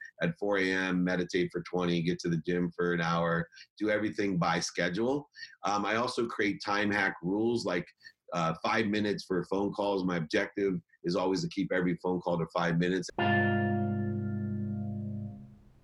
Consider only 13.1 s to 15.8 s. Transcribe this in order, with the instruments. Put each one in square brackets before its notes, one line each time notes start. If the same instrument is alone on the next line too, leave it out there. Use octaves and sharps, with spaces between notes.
[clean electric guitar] C2 G#2 F4 F5